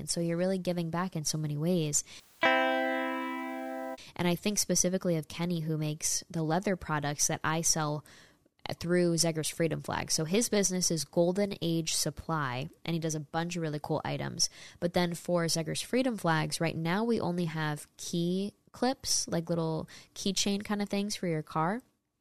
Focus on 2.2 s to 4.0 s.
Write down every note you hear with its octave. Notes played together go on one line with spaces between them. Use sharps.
C4 E4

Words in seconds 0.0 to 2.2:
And so you're really giving back in so many ways.